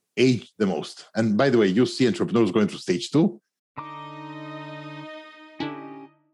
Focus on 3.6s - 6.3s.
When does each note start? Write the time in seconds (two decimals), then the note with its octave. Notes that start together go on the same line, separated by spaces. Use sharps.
3.78 D3 D#4 D#5 A#5 D6
5.60 D3 C#4 D4 E4 G4